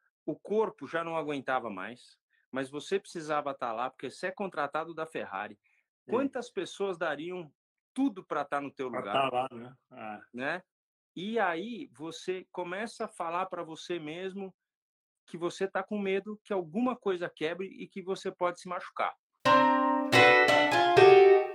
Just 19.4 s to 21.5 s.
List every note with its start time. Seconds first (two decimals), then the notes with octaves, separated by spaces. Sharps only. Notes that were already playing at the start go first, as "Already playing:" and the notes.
19.45 C4 D4 A#5
20.12 D4 F#4 A4 B4
20.48 D4 E5 F#5
20.71 F4 G#5
20.97 D#4 F#4 G4 A4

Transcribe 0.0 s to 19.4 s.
o corpo já não aguentava mais, mas você precisava estar lá porque você é contratado da Ferrari. Quantas Sim. pessoas dariam tudo para estar no teu lugar? Estar lá, né? Ah. né? E aí você começa a falar para você mesmo que você está com medo que alguma coisa quebre e que você pode se machucar.